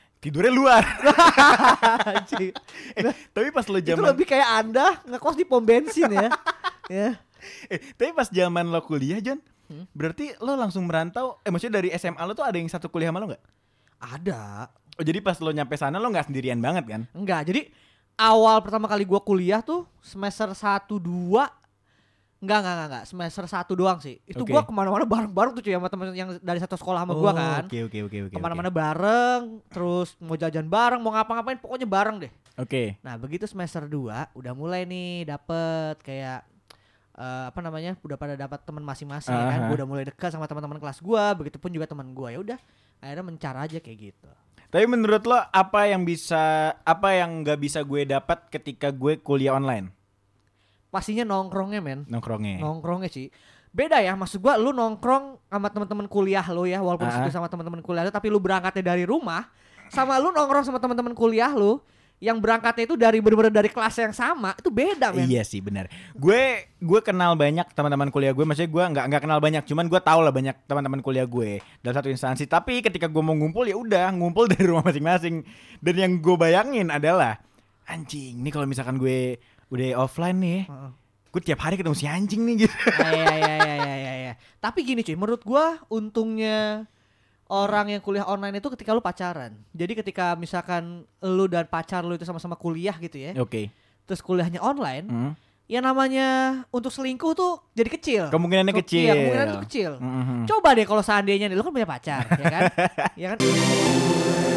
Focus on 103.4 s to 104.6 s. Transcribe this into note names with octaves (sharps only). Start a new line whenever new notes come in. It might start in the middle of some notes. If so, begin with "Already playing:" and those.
Already playing: C3 E3 G3 C6 D6
A#5
E2 C3 F3 A5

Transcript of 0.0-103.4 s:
Tidurnya luar. Eh, tapi pas lu Itu zaman lebih kayak Anda ngekos di pom bensin ya. ya. eh, tapi pas zaman lo kuliah, John, Hmm? berarti lo langsung merantau. Eh, maksudnya dari SMA lo tuh ada yang satu kuliah sama lo nggak? Ada. Oh, jadi pas lo nyampe sana lo nggak sendirian banget kan? Enggak, jadi awal pertama kali gua kuliah tuh semester 1 2 Enggak, enggak, enggak, enggak. Semester 1 doang sih. Itu Oke. gua ke mana-mana bareng-bareng tuh cuy sama temen yang dari satu sekolah sama gua Oh, kan. Oke oke oke oke. Ke mana-mana bareng, terus mau jajan bareng, mau ngapa-ngapain, pokoknya bareng deh. Oke. Nah begitu semester 2 udah mulai nih dapet kayak eh, apa namanya udah pada dapat teman masing-masing ya kan Aha. gue udah mulai dekat sama teman-teman kelas gua begitupun juga teman gua ya udah akhirnya mencar aja kayak gitu Tapi menurut lo apa yang bisa apa yang nggak bisa gue dapat ketika gue kuliah online? pastinya nongkrongnya men Nongkrongnya. nongkrongnya sih beda ya maksud gua lu nongkrong sama teman-teman kuliah lo ya walaupun Ah. situ sama teman-teman kuliah lo tapi lu berangkatnya dari rumah sama lu nongkrong sama teman-teman kuliah lu yang berangkatnya itu dari bener-bener dari kelas yang sama itu beda men Iya sih benar. Gue gue kenal banyak teman-teman kuliah gue. Maksudnya gue nggak nggak kenal banyak. Cuman gue tahu lah banyak teman-teman kuliah gue dalam satu instansi. Tapi ketika gue mau ngumpul ya udah ngumpul dari rumah masing-masing. Dan yang gue bayangin adalah anjing. Nih kalau misalkan gue udah offline nih, gue tiap hari ketemu si anjing nih gitu. Iya, iya, iya, iya, iya, iya. Tapi gini cuy, menurut gua untungnya orang yang kuliah online itu ketika lu pacaran. Jadi ketika misalkan lu dan pacar lu itu sama-sama kuliah gitu ya, Oke. terus kuliahnya online, Hmm. ya namanya untuk selingkuh tuh jadi kecil. Kemungkinannya Ke- kecil. Iya, kemungkinan tuh kecil. Mhm. Coba deh kalau seandainya nih lu kan punya pacar, ya kan? ya kan?